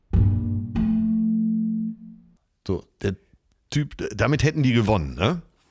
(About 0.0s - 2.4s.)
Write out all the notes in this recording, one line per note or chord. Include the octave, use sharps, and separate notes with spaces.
G2 A#2
F3 A3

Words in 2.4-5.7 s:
So, der Typ, damit hätten die gewonnen, ne?